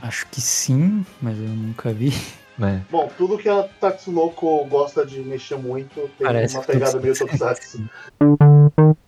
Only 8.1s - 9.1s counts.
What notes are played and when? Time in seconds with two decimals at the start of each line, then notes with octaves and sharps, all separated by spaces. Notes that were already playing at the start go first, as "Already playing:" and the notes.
8.21 D3
8.41 D3
8.78 D#3